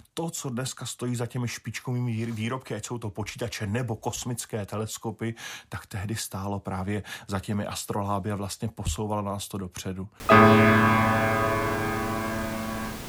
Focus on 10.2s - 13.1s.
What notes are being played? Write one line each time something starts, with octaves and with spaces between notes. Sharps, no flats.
G1 A2 G#4 E5 D#6